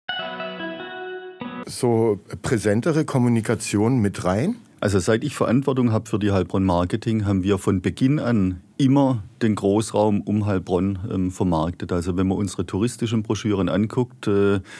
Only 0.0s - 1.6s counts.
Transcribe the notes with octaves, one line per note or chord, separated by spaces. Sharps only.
F#5
F#3 B3 E5
E5
E4
F#4
F#3 B3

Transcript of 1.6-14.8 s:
so präsentere Kommunikation mit rein? Also seit ich Verantwortung habe für die Heilbronn Marketing, haben wir von Beginn an immer den Großraum um Heilbronn ähm, vermarktet. Also wenn man unsere touristischen Broschüren anguckt, äh,